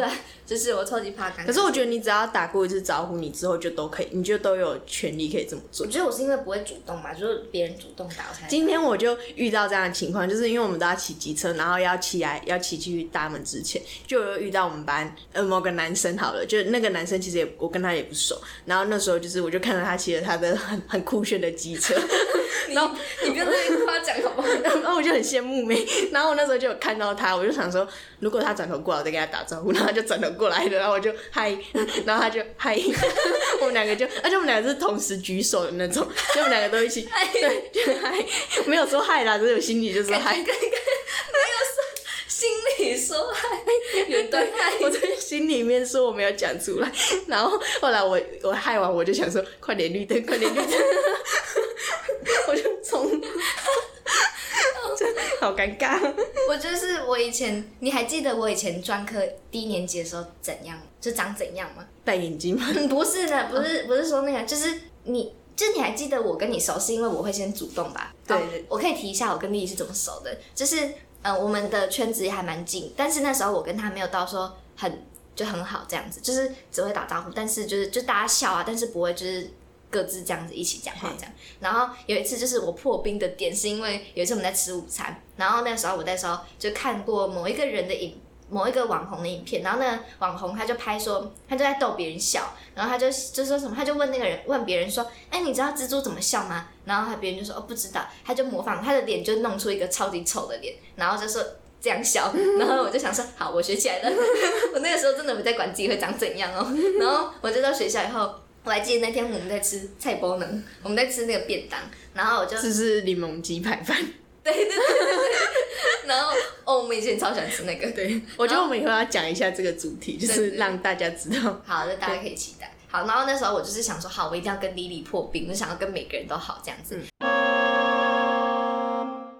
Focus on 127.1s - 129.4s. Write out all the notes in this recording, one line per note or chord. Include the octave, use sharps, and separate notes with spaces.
A#3 C4 C#5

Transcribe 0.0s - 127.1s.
对，就是我超级怕尴尬。可是我觉得你只要打过一次招呼，你之后就都可以，你就都有权利可以这么做我。觉得我是因为不会主动嘛，就是别人主动打我才。今天我就遇到这样的情况，就是因为我们都要骑机车，然后要骑来要骑去大门之前，就有遇到我们班呃某个男生好了，就那个男生其实也我跟他也不熟，然后那时候就是我就看到他骑着他的很很酷炫的机车，然后你不要在那边夸奖好不好？然后我就很羡慕没，然后我那时候就有看到他，我就想说，如果他转头过来，我再跟他打招呼，然后他就转头过来了，然后我就嗨，然后他就嗨，我们两个就，而且我们两个是同时举手的那种，就我们两个都一起，对，就嗨，没有说嗨啦，只是我心里就说嗨，没有说心里说嗨，有段害。我在心里面说我没有讲出来，然后后来我我害完，我就想说，快点绿灯，快点绿灯，我就冲，真的好尴尬。我就是我以前，你还记得我以前专科低年级的时候怎样，就长怎样吗？戴眼镜吗？嗯，不是的， 不是不是说那个，就是你，就你还记得我跟你熟，是因为我会先主动吧？对我可以提一下我跟丽丽是怎么熟的，就是呃，我们的圈子也还蛮近，但是那时候我跟他没有到说很就很好这样子，就是只会打招呼，但是就是就大家笑啊，但是不会就是。各自这样子一起讲话这样，然后有一次就是我破冰的点，是因为有一次我们在吃午餐，然后那时候我那时候就看过某一个人的影某一个网红的影片，然后那个网红他就拍说，他就在逗别人笑，然后他就就说什么，他就问那个人问别人说，哎，你知道蜘蛛怎么笑吗？然后他别人就说哦不知道，他就模仿他的脸就弄出一个超级丑的脸，然后就说。这样笑， 然后我就想说，好，我学起来了。我那个时候真的没在管自己会长怎样哦。然后我就到学校以后，我还记得那天我们在吃菜包呢，我们在吃那个便当，然后我就这是柠檬鸡排饭。对对对对对， 然后哦，我们以前超喜欢吃那个，对，我觉得我们以后要讲一下这个主题，就是让大家知道。好，那大家可以期待。好，然后那时候我就是想说，好，我一定要跟莉莉破冰，我想要跟每个人都好这样子。